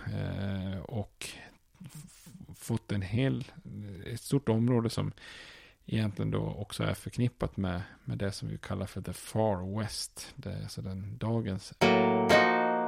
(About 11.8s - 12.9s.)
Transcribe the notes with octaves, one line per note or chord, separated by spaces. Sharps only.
A2 F#3 A#3
F3 A#3 D#4 F#4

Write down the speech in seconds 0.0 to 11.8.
eh, och fått en hel, ett stort område som egentligen då också är förknippat med, med det som vi kallar för the far west. Det är alltså den dagens